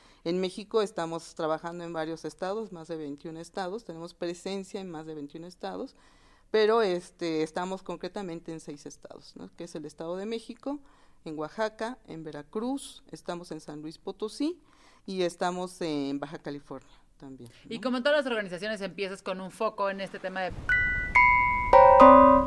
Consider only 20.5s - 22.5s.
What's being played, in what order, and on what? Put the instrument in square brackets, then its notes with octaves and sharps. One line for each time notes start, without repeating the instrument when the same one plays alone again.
[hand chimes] F#6 B6
B5 C7 C#7
C5 C#5 G5 A#5 B5
C4 C#5 D5 B5 C6 D#6